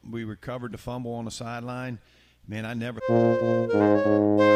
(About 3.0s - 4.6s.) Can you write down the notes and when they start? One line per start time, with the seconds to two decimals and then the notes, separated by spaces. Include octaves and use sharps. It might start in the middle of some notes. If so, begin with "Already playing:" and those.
Already playing: C5
3.09 A#2
3.41 A#2
3.68 A#4
3.74 G#2
3.81 C5
3.95 C#5
4.05 G#2
4.38 C5